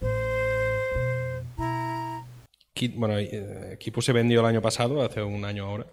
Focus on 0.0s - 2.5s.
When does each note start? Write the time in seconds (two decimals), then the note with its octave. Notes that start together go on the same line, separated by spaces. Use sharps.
0.02 A1 A2 C5
0.91 F2 B2
1.58 B2 E4 A#5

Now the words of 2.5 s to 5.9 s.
Ki- Bueno, eh, Kipu se vendió el año pasado, hace un año ahora.